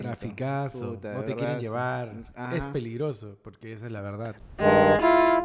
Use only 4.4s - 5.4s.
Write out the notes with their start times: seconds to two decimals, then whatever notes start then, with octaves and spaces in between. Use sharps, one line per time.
4.60 G2 D#3 G#3
5.01 E4 F4